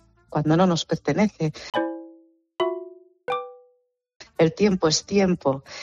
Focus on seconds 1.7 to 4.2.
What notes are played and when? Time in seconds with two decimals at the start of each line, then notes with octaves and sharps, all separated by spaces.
1.74 E4 C5 D5 G#5 B5
2.60 F4 F#4 E5 B5
3.28 B4 G5 D6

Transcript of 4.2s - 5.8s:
El tiempo es tiempo.